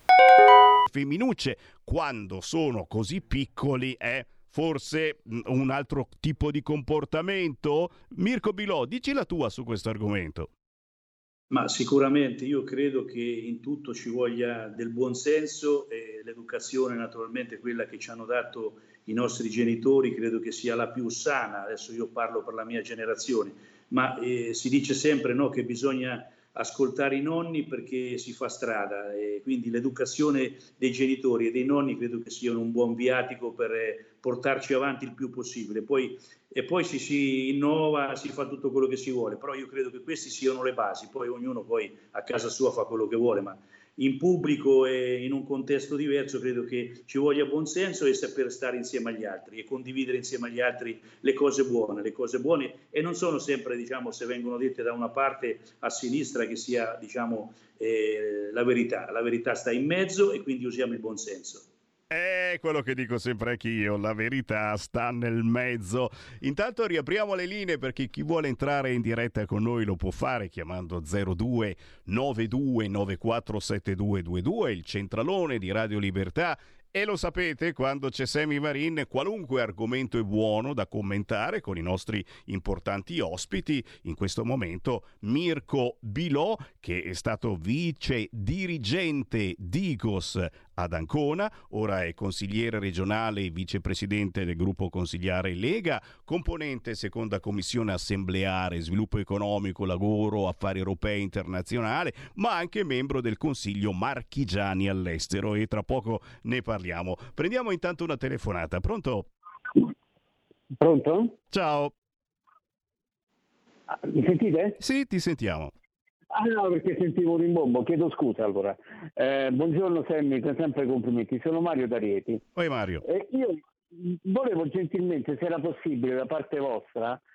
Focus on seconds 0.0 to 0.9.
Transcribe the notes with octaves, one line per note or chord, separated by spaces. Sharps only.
F#5
C5
F#5
G#4
B5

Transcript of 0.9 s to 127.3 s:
femminucce. Quando sono così piccoli è forse un altro tipo di comportamento? Mirko Bilò, dici la tua su questo argomento. Ma sicuramente io credo che in tutto ci voglia del buonsenso e l'educazione naturalmente quella che ci hanno dato i nostri genitori credo che sia la più sana, adesso io parlo per la mia generazione, ma eh, si dice sempre no, che bisogna ascoltare i nonni perché si fa strada. E quindi l'educazione dei genitori e dei nonni credo che siano un buon viatico per eh, portarci avanti il più possibile. Poi, e poi si, si innova, si fa tutto quello che si vuole, però io credo che queste siano le basi, poi ognuno poi a casa sua fa quello che vuole, ma in pubblico e in un contesto diverso credo che ci voglia buonsenso e saper stare insieme agli altri e condividere insieme agli altri le cose buone, le cose buone e non sono sempre diciamo se vengono dette da una parte a sinistra che sia diciamo eh, la verità, la verità sta in mezzo e quindi usiamo il buonsenso. È quello che dico sempre anch'io, la verità sta nel mezzo. Intanto riapriamo le linee perché chi vuole entrare in diretta con noi lo può fare chiamando 02 92 947222, il centralone di Radio Libertà. E lo sapete, quando c'è Semi Marin, qualunque argomento è buono da commentare con i nostri importanti ospiti. In questo momento Mirko Bilò, che è stato vice dirigente d'Igos ad Ancona, ora è consigliere regionale e vicepresidente del gruppo consigliare Lega, componente seconda commissione assembleare, sviluppo economico, lavoro, affari europei internazionale, ma anche membro del consiglio marchigiani all'estero e tra poco ne parliamo. Prendiamo intanto una telefonata, pronto? Pronto? Ciao. Ah, mi sentite? Sì, ti sentiamo. Ah no, perché sentivo un rimbombo, chiedo scusa allora. Eh, buongiorno Sammy, sempre complimenti, sono Mario D'Arieti. Poi Mario. Eh, io volevo gentilmente, se era possibile, da parte vostra,